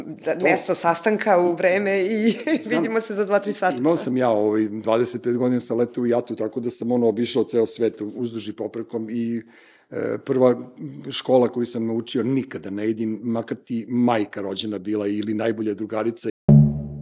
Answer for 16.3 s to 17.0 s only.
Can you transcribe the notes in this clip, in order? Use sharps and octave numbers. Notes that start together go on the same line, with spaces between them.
D2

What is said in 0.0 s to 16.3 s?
da- mesto sastanka u vreme i vidimo se za 2-3 sata. Imao sam ja, ovaj, 25 godina sam letao u jatu, tako da sam ono obišao ceo svet uzduži poprekom i e, prva škola koju sam naučio nikada ne idim, makar ti majka rođena bila ili najbolja drugarica